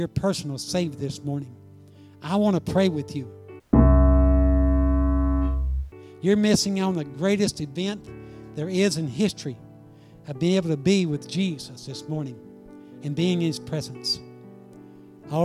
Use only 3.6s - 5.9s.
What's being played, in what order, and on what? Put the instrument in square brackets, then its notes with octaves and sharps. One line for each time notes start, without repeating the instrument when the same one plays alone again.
[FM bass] C2 [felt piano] F#2